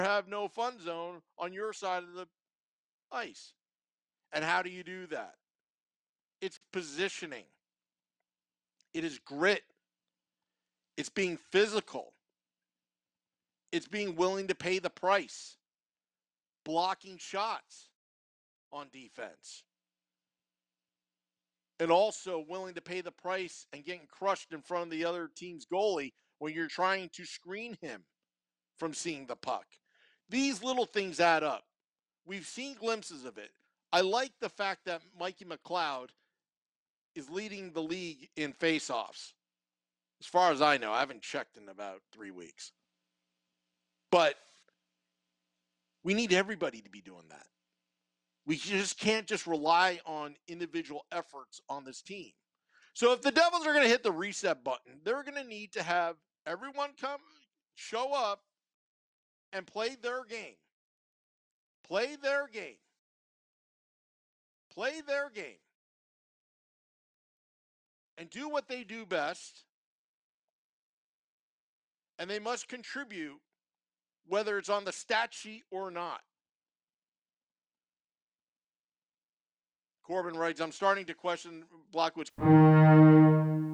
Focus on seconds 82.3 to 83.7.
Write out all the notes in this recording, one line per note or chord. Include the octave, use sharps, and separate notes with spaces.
D#3